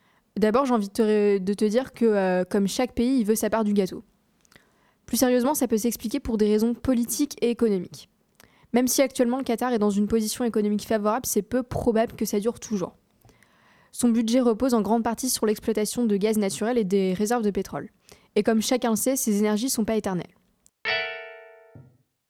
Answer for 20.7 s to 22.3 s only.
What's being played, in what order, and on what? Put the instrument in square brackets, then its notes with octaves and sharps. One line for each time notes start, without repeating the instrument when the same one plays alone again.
[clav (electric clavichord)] A4 A#4 E5 F#5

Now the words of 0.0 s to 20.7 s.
D'abord, j'ai envie de te, de te dire que, euh, comme chaque pays, il veut sa part du gâteau. Plus sérieusement, ça peut s'expliquer pour des raisons politiques et économiques. Même si actuellement le Qatar est dans une position économique favorable, c'est peu probable que ça dure toujours. Son budget repose en grande partie sur l'exploitation de gaz naturel et des réserves de pétrole. Et comme chacun le sait, ces énergies ne sont pas éternelles.